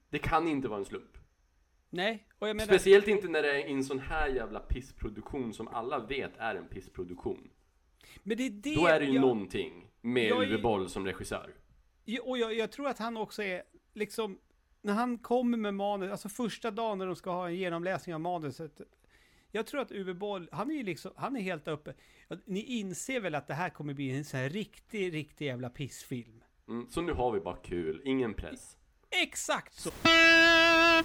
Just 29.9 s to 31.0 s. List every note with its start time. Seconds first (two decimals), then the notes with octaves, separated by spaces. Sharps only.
30.05 E4